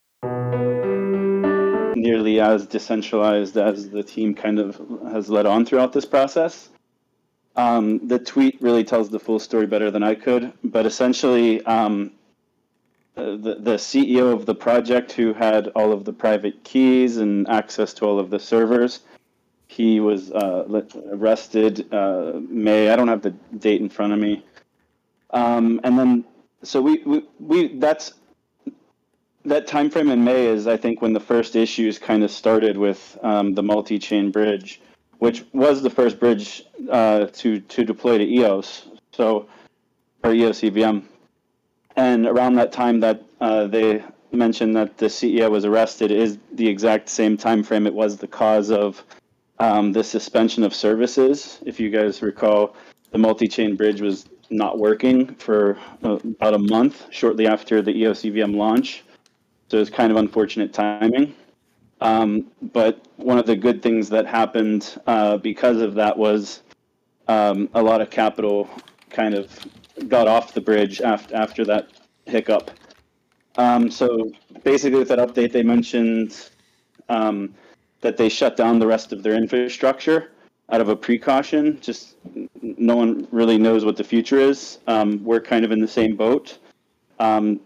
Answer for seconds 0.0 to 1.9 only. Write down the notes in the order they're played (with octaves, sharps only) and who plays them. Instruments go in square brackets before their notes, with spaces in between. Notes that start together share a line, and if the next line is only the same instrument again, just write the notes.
[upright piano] B2
B3
G3
G3
D4
A3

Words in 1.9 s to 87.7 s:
nearly as decentralized as the team kind of has led on throughout this process. Um, the tweet really tells the full story better than I could, but essentially, um, the, the CEO of the project, who had all of the private keys and access to all of the servers, he was uh, arrested uh, May. I don't have the date in front of me. Um, and then, so we, we, we that's that time frame in May is, I think, when the first issues kind of started with um, the multi-chain bridge, which was the first bridge uh, to to deploy to EOS, so or EOS EVM. And around that time that uh, they mentioned that the CEO was arrested is the exact same time frame it was the cause of um, the suspension of services. If you guys recall, the multi-chain bridge was not working for uh, about a month shortly after the EOS EVM launch. So it's kind of unfortunate timing. Um, but one of the good things that happened uh, because of that was um, a lot of capital kind of got off the bridge after, after that hiccup. Um, so basically, with that update, they mentioned um, that they shut down the rest of their infrastructure out of a precaution. Just no one really knows what the future is. Um, we're kind of in the same boat. Um,